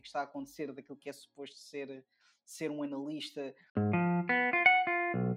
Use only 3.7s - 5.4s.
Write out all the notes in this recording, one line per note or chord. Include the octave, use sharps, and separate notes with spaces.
G#2
F3
B3
F4
F#5
F4
B1